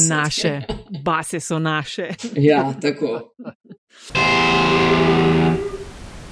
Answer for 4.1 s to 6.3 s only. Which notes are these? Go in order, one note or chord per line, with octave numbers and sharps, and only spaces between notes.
E2 G4 C5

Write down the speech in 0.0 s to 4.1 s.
Vse naše, base so naše. ja, tako.